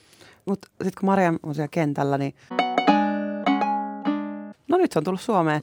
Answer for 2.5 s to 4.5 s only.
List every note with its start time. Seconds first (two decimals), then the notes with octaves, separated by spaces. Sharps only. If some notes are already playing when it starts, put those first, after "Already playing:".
Already playing: F#3 B3
2.59 F#5
2.78 F#5
2.87 G#3 D4 G#5
3.46 G#3 C#4 F#5
3.61 G#5
4.05 G#3 D4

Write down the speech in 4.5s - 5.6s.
no nyt se on tullut Suomeen.